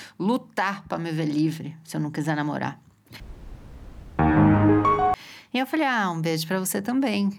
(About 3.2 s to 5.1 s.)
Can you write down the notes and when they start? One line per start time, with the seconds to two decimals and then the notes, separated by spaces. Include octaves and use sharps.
4.19 D#2
4.37 G#2
4.54 D#4
4.69 G#4
4.85 C#6
4.99 F#5